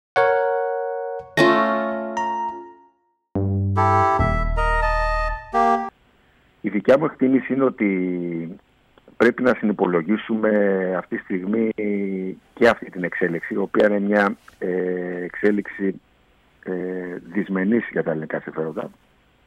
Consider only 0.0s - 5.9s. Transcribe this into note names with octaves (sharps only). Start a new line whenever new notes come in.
A#4 C#5 F#5
A3 C#4 F4 A#6
A#5
G2
E4 G4 A4
D#1 E5
A#4 D#5 A#5
D#5 A5
A#3 G4